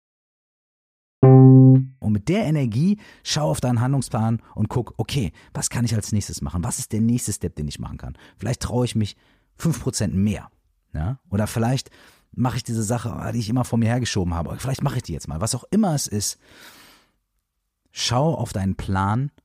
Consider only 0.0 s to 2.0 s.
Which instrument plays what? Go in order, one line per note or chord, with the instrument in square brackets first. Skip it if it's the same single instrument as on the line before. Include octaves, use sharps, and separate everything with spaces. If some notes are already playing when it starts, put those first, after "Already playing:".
[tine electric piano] C3 C4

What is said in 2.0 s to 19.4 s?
Und mit der Energie schau auf deinen Handlungsplan und guck, okay, was kann ich als nächstes machen? Was ist der nächste Step, den ich machen kann? Vielleicht traue ich mich fünf Prozent mehr. Ja? Oder vielleicht mache ich diese Sache, die ich immer vor mir hergeschoben habe. Vielleicht mache ich die jetzt mal. Was auch immer es ist. Schau auf deinen Plan